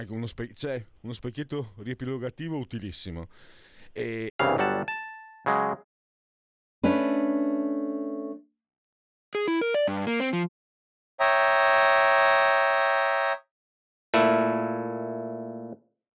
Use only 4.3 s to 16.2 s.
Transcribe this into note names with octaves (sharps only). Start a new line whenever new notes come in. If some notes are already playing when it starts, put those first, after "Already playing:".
C2 G2 C#3 E3 F5
G1 F#3 G3 F#5 A5
A5
C#3 F#3 G#3
A3 C#4 D4 B4
G#4
E4
A#4
D5
G2
A#3
C4
F3
C#5 E5 G5 A#5 D#6
A#2 A3 E4